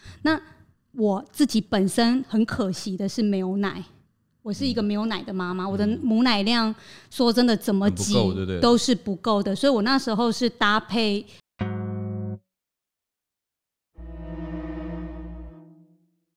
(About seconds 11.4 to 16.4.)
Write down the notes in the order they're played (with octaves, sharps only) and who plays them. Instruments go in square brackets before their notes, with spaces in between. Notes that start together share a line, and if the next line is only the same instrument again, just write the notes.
[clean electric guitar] G#2 F#3
[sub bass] A#1 [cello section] E3 F3 D#4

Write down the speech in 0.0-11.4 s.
那。我自己本身很可惜的是没有奶，我是一个没有奶的妈妈，我的母奶量说真的怎么挤都是不够的，所以我那时候是搭配